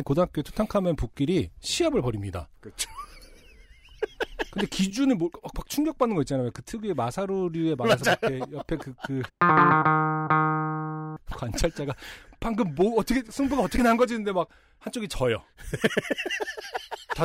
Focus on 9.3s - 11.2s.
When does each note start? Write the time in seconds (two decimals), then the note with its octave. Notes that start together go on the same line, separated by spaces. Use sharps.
9.41 F3
9.49 D#3
9.57 D3 F3
9.71 D#3
9.85 D#3
10.30 D#3